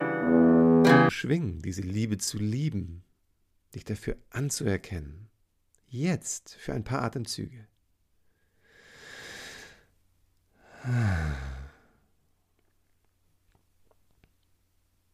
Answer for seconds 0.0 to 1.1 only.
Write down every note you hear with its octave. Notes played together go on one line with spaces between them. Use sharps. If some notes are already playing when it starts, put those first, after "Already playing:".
Already playing: C#3 E3 G3 D4 F#4
E2
C#3 E3 G3